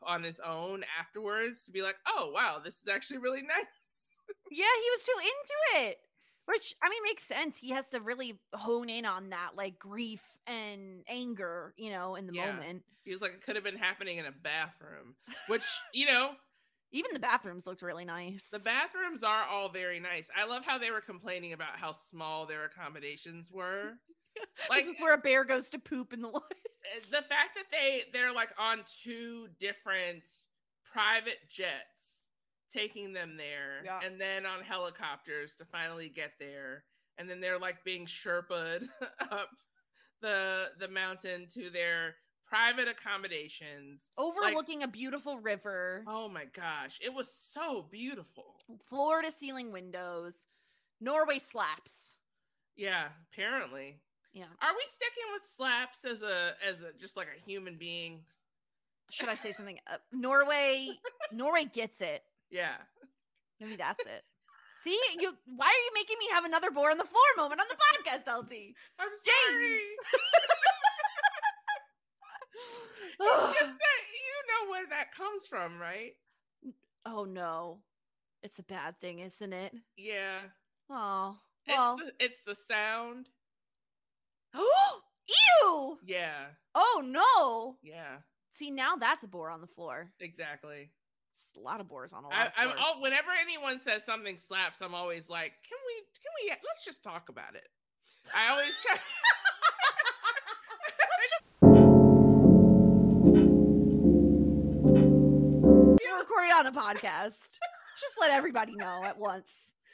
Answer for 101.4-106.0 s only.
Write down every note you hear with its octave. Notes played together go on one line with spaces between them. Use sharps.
G#1 F#2 C#3 F#3 A3
G#1 F#2 C#3 F#3 A3
D2 D3 F3 G#3 C4
D2 D3 F3 G#3 C4
D2 D3 G3 C4
D2 D3 G3 C4